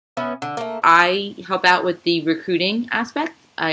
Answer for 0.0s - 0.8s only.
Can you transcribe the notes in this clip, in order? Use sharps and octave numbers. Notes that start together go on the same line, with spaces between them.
B3 C#4 E5
D3
A3 A#3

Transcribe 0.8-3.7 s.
I help out with the recruiting aspect. I